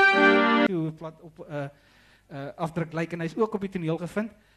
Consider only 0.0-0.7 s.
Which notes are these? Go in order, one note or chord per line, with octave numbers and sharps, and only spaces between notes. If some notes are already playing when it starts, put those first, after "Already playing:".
Already playing: G4 G5
G3 A#3 D4